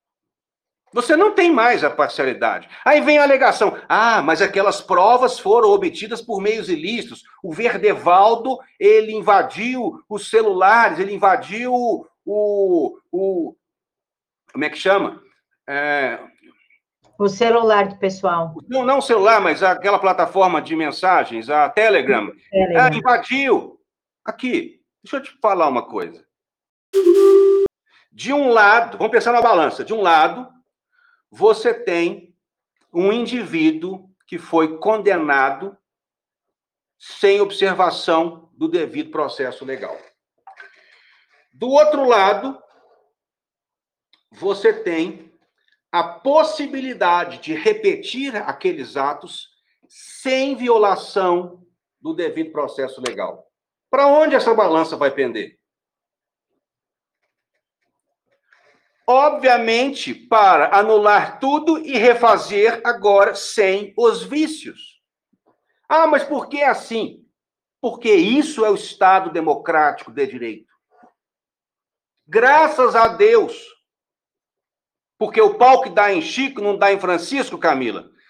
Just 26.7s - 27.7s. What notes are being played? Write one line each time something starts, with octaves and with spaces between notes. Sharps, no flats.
G4
F4
G4